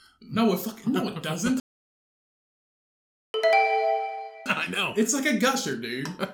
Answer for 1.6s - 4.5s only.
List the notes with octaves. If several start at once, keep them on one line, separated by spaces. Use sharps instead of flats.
A4
E5
G5